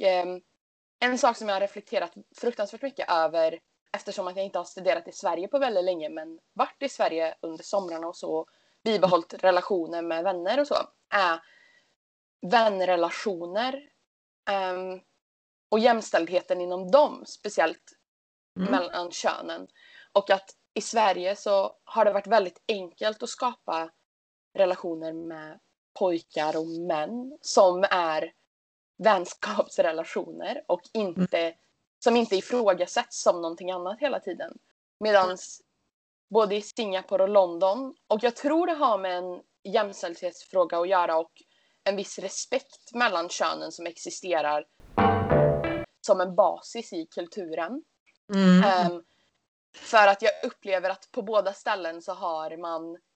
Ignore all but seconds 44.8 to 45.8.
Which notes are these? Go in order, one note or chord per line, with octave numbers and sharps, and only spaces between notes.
G2 A3 D4 A#4 F#5
D2 B3
E4 D5